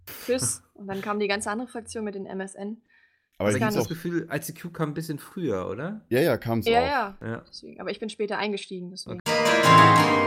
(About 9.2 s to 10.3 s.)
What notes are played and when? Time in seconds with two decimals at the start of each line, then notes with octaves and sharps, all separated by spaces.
9.26 A#3 B4 D#5
9.45 E4 F4 A#4 C5 D5
9.63 A2 C#3 E3 C4 F5 C6
9.77 D#4 F#4 G#4 C6
9.96 G2 A#3 C6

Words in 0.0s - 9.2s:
tschüss. Und dann kam die ganze andere Fraktion mit den MSN. Aber da ich habe das. Gefühl, ICQ kam ein bisschen früher, oder? Ja, ja, kam's Ja, auch. ja. Ja. Deswegen. Aber ich bin später eingestiegen, deswegen.